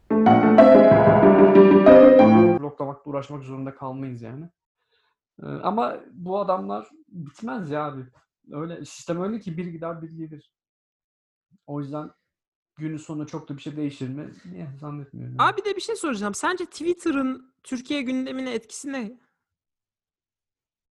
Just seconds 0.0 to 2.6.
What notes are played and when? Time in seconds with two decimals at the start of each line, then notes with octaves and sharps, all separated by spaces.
0.10 A3
0.26 A#1 F#5
0.43 A3
0.58 C4 E5
0.75 G#3
0.91 C#2
1.07 C#2
1.23 G3
1.38 G3
1.55 G3
1.71 G3
1.86 C4 D#5
2.03 C4
2.19 A2 G5
2.35 F3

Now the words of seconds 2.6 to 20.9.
bloklamakla uğraşmak zorunda kalmayız yani. Ee, ama bu adamlar bitmez ya abi. Öyle sistem öyle ki bir gider bir gelir. O yüzden günün sonunda çok da bir şey değişir mi? Niye zannetmiyorum. yani. Abi de bir şey soracağım. Sence Twitter'ın Türkiye gündemine etkisi ne?